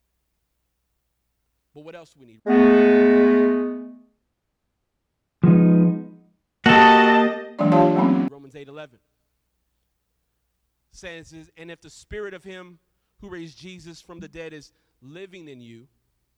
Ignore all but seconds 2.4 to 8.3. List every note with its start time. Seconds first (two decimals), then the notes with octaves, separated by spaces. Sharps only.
2.47 G#3 A3 B3
5.44 F3 G#3 B3 D#4
6.66 A#3 F#4 G4 A4 D#5 A5
7.59 E3 F#3 G#3 A#3 D4 D5
7.72 D4 F4 G4 C#5 F5 A5
7.96 F#3 A3 A#3 C4 C#4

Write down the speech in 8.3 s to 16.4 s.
Romans 8 11 says, And if the spirit of him who raised Jesus from the dead is living in you,